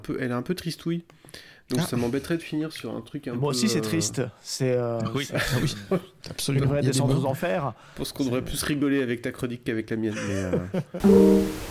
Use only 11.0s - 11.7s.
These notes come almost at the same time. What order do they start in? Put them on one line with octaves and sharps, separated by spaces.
G3 A4 A#4 D#4